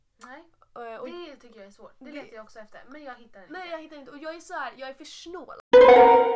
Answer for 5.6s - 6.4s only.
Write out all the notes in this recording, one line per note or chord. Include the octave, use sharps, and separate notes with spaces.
B4
C5
F#5
A#4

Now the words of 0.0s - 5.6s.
Nej, Eh, och, det tycker jag är svårt. Det, det- letar jag också efter. Men jag hittar den nej inte. jag hittar inte, och jag är så här, jag är för snål.